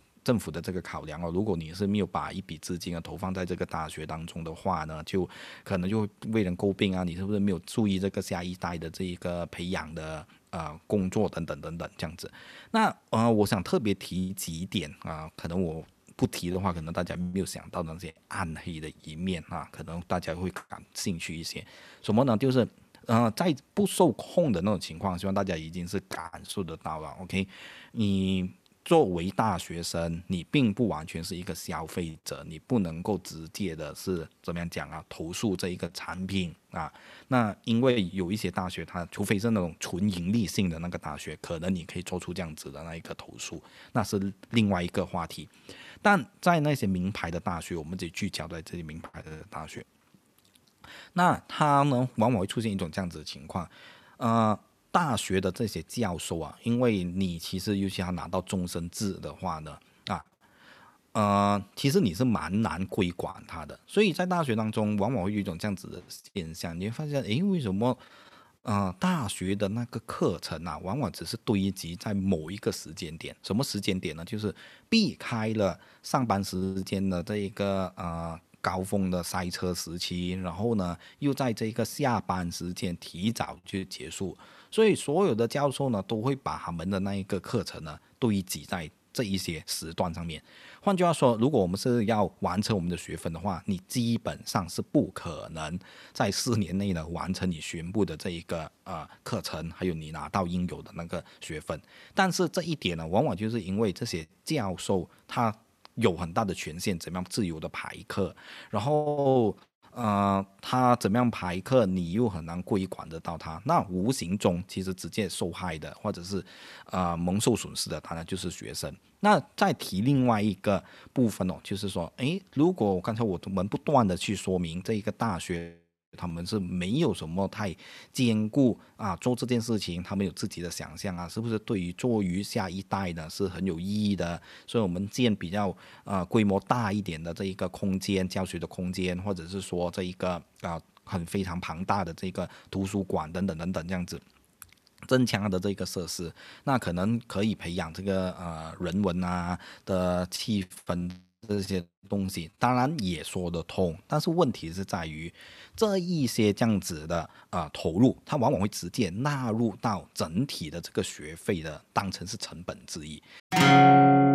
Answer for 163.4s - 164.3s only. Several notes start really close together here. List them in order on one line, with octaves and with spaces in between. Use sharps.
F#3 F3 C#3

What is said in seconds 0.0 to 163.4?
政府的这个考量哦。如果你是没有把一笔资金啊投放在这个大学当中的话呢，就可能就会为人诟病啊，你是不是没有注意这个下一代的这一个培养的？啊，工作等等等等这样子，那呃，我想特别提几点啊，可能我不提的话，可能大家没有想到那些暗黑的一面啊，可能大家会感兴趣一些。什么呢？就是呃，在不受控的那种情况，希望大家已经是感受得到了。OK，你。作为大学生，你并不完全是一个消费者，你不能够直接的是怎么样讲啊？投诉这一个产品啊？那因为有一些大学，它除非是那种纯盈利性的那个大学，可能你可以做出这样子的那一个投诉，那是另外一个话题。但在那些名牌的大学，我们得聚焦在这些名牌的大学，那它呢，往往会出现一种这样子的情况，呃。大学的这些教授啊，因为你其实尤其要拿到终身制的话呢，啊，呃，其实你是蛮难规管他的，所以在大学当中，往往会有一种这样子的现象，你会发现，诶，为什么，呃，大学的那个课程啊，往往只是堆积在某一个时间点，什么时间点呢？就是避开了上班时间的这一个呃。高峰的塞车时期，然后呢，又在这个下班时间提早去结束，所以所有的教授呢，都会把他们的那一个课程呢堆积在这一些时段上面。换句话说，如果我们是要完成我们的学分的话，你基本上是不可能在四年内呢完成你全部的这一个呃课程，还有你拿到应有的那个学分。但是这一点呢，往往就是因为这些教授他。有很大的权限，怎么样自由的排课，然后，呃，他怎么样排课，你又很难规管得到他。那无形中其实直接受害的，或者是，呃，蒙受损失的，当然就是学生。那再提另外一个部分哦，就是说，诶，如果刚才我们不断的去说明这一个大学。他们是没有什么太兼顾啊，做这件事情，他们有自己的想象啊，是不是？对于做于下一代呢，是很有意义的。所以，我们建比较呃规模大一点的这一个空间，教学的空间，或者是说这一个啊很非常庞大的这个图书馆等等等等这样子。增强的这个设施，那可能可以培养这个呃人文啊的气氛这些东西，当然也说得通。但是问题是在于这一些这样子的呃投入，它往往会直接纳入到整体的这个学费的当成是成本之一。